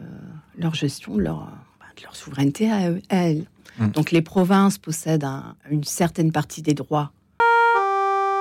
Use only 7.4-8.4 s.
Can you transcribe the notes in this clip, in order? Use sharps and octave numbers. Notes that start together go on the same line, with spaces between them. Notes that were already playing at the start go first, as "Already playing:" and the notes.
Already playing: A#4
G4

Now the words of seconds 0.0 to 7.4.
leur gestion, leur, bah, leur souveraineté à, elles. Mmh. Donc les provinces possèdent une certaine partie des droits